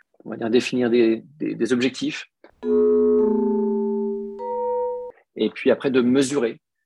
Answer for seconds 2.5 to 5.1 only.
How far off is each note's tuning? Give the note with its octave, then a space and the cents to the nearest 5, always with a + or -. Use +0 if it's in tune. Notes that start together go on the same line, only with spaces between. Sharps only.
B3 +0 F4 +35 G#4 +35
A3 +0 G4 +30
B4 +0 A#5 +0